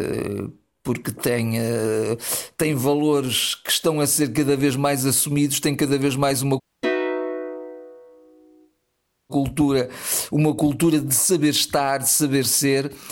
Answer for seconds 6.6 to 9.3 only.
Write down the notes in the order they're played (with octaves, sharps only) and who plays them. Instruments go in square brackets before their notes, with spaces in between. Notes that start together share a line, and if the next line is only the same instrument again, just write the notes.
[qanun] D#4 F#4 B4 E5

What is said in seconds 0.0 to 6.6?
porque tem, uh, tem valores que estão a ser cada vez mais assumidos, tem cada vez mais uma